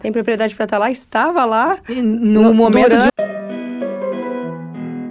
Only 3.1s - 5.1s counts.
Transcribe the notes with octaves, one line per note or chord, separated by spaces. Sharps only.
G3 D#5
B3 E4
G3 C#5
C5
B3 E4
B4
E2
B2 G#3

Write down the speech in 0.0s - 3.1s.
Tem propriedade para estar lá, estava lá. No, no momento durante...